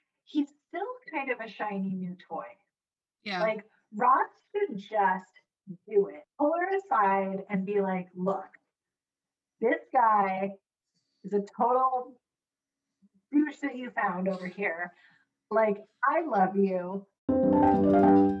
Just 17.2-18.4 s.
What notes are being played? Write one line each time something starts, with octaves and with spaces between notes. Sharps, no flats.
C4
G2
A5
G3 G5
G2
D5
G3 F5
G2 G5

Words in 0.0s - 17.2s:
he's still kind of a shiny new toy. Yeah. Like Ross should just do it. Pull her aside and be like, look, this guy is a total douche that you found over here. Like, I love you.